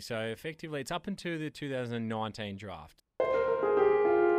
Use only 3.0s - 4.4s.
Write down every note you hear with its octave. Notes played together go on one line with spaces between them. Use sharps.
C5
A#4
A#4
G#4
G4
F4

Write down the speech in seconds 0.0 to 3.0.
So effectively, it's up into the 2019 draft.